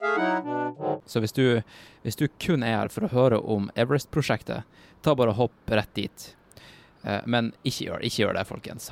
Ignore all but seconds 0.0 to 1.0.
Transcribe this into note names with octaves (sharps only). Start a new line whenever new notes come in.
A3 G#4 E5 F5
F#3 D#4 E4 F#5
B2 D4
G#2 D3 D#3 F#3